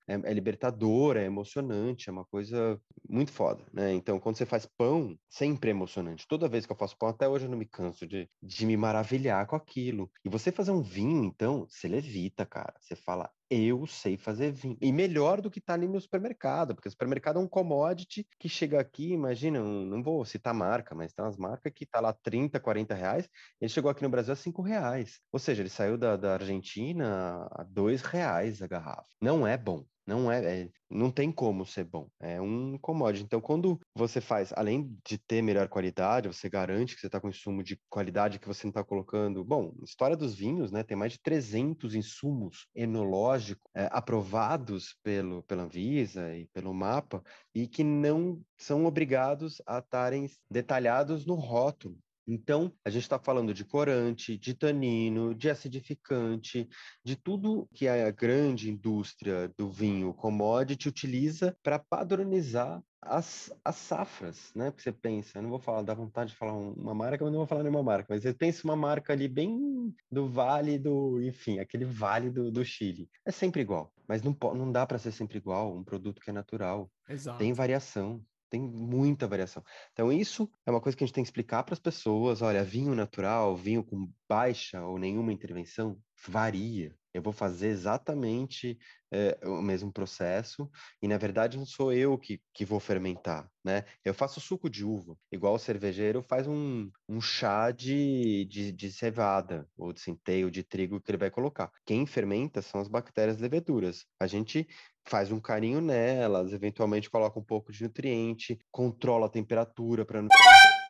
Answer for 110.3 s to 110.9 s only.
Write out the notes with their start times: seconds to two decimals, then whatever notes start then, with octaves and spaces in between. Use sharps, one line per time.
110.31 G5
110.36 C#6
110.41 B5
110.46 F#5
110.51 G5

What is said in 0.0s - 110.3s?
É, é libertador, é emocionante, é uma coisa muito foda, né? Então, quando você faz pão, sempre é emocionante. Toda vez que eu faço pão, até hoje eu não me canso de, de me maravilhar com aquilo. E você fazer um vinho, então, você levita, cara. Você fala, eu sei fazer vinho. E melhor do que tá ali no supermercado, porque o supermercado é um commodity que chega aqui, imagina, não vou citar marca, mas tem umas marcas que tá lá 30, 40 reais, ele chegou aqui no Brasil a 5 reais. Ou seja, ele saiu da, da Argentina a 2 reais a garrafa. Não é bom. Não é, é, não tem como ser bom. É um commodity. Então, quando você faz, além de ter melhor qualidade, você garante que você está com insumo de qualidade que você não está colocando. Bom, história dos vinhos, né? Tem mais de 300 insumos enológicos é, aprovados pelo pela Anvisa e pelo MAPA e que não são obrigados a estarem detalhados no rótulo. Então, a gente está falando de corante, de tanino, de acidificante, de tudo que a grande indústria do vinho commodity utiliza para padronizar as, as safras, né? Porque você pensa, eu não vou falar, dá vontade de falar uma marca, mas não vou falar nenhuma marca, mas você pensa uma marca ali bem do vale do, enfim, aquele vale do, do Chile. É sempre igual, mas não, não dá para ser sempre igual, um produto que é natural. Exato. Tem variação. Tem muita variação. Então, isso é uma coisa que a gente tem que explicar para as pessoas. Olha, vinho natural, vinho com baixa ou nenhuma intervenção, varia. Eu vou fazer exatamente é, o mesmo processo, e na verdade não sou eu que, que vou fermentar, né? Eu faço suco de uva, igual o cervejeiro faz um, um chá de, de, de cevada, ou de centeio, de trigo que ele vai colocar. Quem fermenta são as bactérias leveduras. A gente faz um carinho nelas, eventualmente coloca um pouco de nutriente, controla a temperatura para não